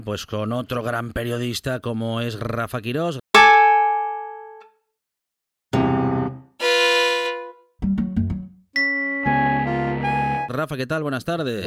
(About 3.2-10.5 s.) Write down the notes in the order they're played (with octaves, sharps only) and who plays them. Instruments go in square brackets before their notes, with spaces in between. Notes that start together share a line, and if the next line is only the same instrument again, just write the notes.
[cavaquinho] A4 G#5 D6
[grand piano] E1 G2 E3 [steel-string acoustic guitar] C3
[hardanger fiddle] F4 B4
[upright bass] G3
F#3
F#2
F#3
[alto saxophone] C#4 [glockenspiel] B6
[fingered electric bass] C#2 C#3 B3 [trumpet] G#5
[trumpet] A#3 [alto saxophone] F4
[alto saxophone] G#5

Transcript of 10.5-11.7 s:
Rafa, ¿qué tal? Buenas tardes.